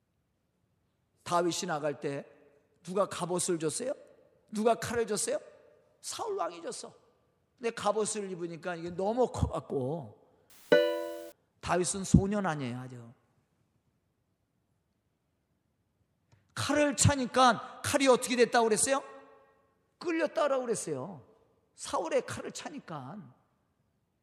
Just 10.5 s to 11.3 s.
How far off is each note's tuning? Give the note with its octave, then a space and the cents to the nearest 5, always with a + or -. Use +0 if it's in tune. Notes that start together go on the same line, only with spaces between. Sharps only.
E4 +40 B4 +0 D5 +0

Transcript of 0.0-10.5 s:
다윗이 나갈 때 누가 갑옷을 줬어요? 누가 칼을 줬어요? 사울 왕이 줬어. 근데 갑옷을 입으니까 이게 너무 커갖고